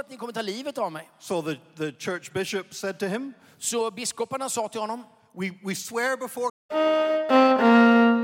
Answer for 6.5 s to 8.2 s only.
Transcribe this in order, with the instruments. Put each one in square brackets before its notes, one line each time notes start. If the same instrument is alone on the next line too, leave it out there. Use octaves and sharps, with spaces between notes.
[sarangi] D#4
C4
A#3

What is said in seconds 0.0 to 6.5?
att ni kommer ta livet av mig. So the, the church bishop said to him, Så biskoparna sa till honom, we, we swear before